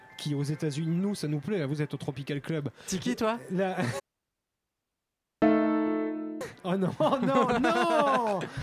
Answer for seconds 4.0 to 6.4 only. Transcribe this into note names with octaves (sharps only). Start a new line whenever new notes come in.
A3 D#4 A4 E5 F5
F4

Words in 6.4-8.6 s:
Oh non, oh non, non,